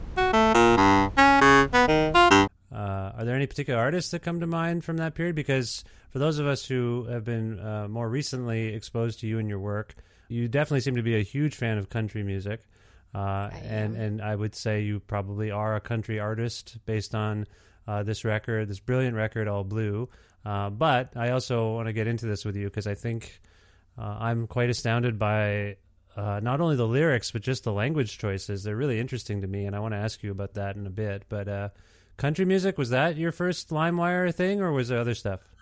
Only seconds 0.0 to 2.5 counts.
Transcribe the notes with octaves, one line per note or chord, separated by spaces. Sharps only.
F#4
A3
A#2
G2
C#4
C#3
B3
D#3
F4
G2